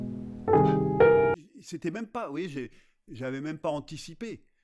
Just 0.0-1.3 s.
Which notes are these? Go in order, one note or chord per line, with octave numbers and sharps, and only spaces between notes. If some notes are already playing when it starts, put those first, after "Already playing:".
Already playing: B2 G#3
A4
C3 D#3 G3 G#4
A#4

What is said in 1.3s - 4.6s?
c'était même pas, oui, j'avais même pas anticipé.